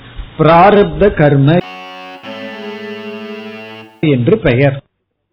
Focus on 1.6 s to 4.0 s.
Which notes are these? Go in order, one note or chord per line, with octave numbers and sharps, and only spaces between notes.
C#4 F#4
A2 G#3 A3 C4 C#5
G#3 G#4